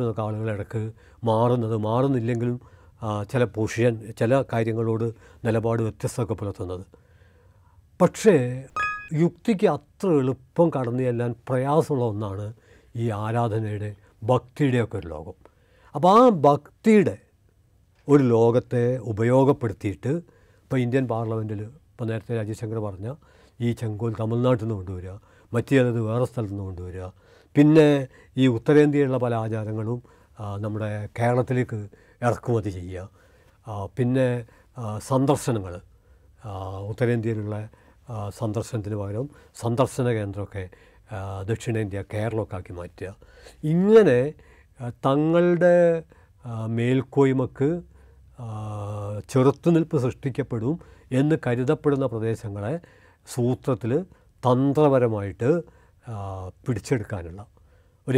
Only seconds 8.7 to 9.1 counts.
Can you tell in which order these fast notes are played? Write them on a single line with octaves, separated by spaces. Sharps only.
D#6 G#6 D#7